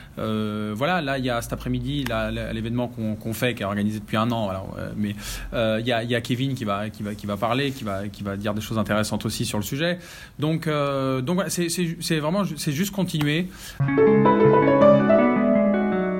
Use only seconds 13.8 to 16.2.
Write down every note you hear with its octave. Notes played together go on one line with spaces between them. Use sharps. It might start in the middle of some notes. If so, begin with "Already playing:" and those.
Already playing: C#3
C#4
A4
G#3
E4 B4
A4
C#3
B4
C#4 C#5
G#3 D5
F#4
E5
B3
G#3
G#3
F#4
F#3